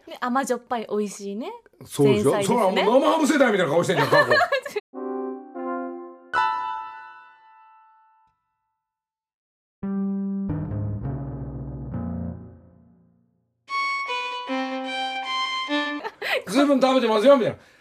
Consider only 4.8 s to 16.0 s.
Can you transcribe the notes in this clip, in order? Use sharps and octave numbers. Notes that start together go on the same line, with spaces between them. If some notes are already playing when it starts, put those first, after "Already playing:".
C4 D4 F#4 G4
C4 F4
A5 B5 E6 F#6
G3
D#1 G2 D#3 D4
C#2 G#2
B1 A#2 C#3
F2 A#2
C#6
B4
C4
G5
C6
D4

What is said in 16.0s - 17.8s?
ずいぶん食べてますよみたいな。